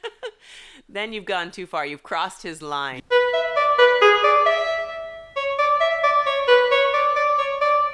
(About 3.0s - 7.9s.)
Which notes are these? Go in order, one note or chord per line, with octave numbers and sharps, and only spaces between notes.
B4
E5
D5
B4
G#4
D5
E5
C#5
D5
E5
D5
C#5
B4
C#5
D5
D5
C#5
D5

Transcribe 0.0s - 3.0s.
Then you've gone too far. You've crossed his line.